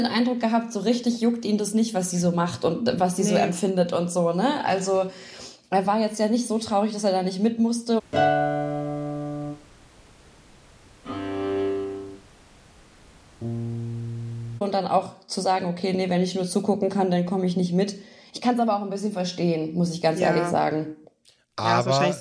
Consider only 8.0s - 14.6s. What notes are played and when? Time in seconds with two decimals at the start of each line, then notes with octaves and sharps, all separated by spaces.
8.13 D3 E5 F#5
11.05 G2 G3 C4
13.41 A#2